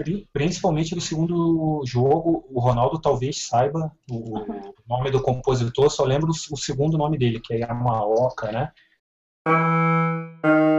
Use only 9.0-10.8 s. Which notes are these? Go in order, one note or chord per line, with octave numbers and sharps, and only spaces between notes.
E3
D#3